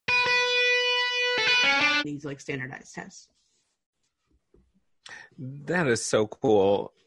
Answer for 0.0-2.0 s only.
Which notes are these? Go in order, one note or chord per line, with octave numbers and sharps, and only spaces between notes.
B4
B4
A4
B4
C#4
D4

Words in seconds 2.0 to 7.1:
these like standardized tests. That is so cool.